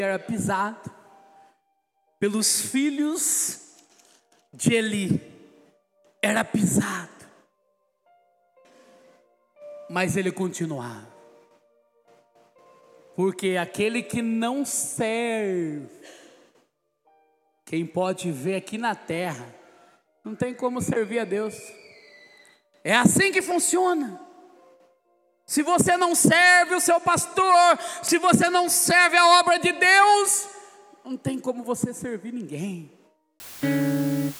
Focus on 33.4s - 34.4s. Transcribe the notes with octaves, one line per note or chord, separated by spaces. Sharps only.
D3 C#4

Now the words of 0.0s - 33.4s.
era pisado pelos filhos de Eli, era pisado, mas ele continuava. Porque aquele que não serve, quem pode ver aqui na terra, não tem como servir a Deus. É assim que funciona. Se você não serve o seu pastor, se você não serve a obra de Deus, não tem como você servir ninguém.